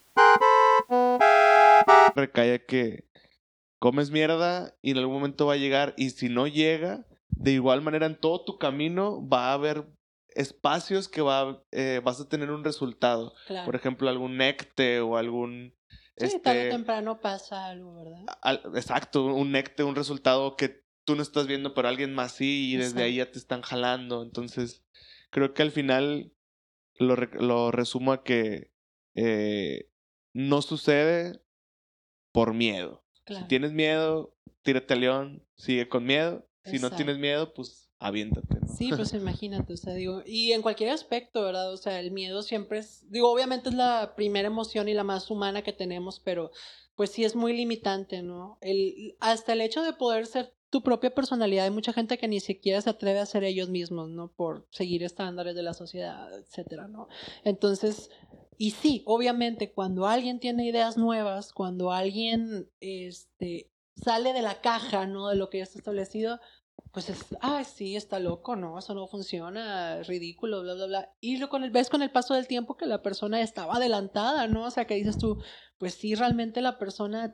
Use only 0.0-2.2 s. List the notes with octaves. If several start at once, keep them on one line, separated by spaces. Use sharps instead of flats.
G#4 A#4 G5 C6 F#6
A4 C5 B5
B3
G#4 E5 F5 G5 G#5
G4 G#4 E5 F#5 A#5 D6